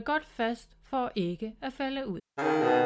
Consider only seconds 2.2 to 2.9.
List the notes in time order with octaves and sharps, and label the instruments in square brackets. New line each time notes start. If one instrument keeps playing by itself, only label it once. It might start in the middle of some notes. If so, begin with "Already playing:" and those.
[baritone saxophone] C#3
D#3
B2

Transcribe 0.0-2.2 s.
godt fast for ikke at falde ud